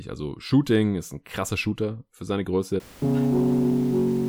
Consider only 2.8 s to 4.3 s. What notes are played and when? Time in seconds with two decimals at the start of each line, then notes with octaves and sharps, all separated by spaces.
3.02 C#3 B3
3.32 F#3
3.62 F#3
3.92 F#3 A#3